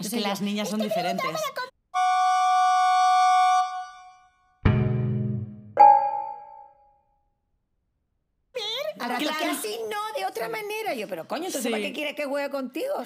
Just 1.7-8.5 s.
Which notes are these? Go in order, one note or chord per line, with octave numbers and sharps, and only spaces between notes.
F#5 C#6 D6
G#2 B2 D3
C#5 D5 G#5 A5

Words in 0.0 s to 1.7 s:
es que yo, las niñas son diferentes.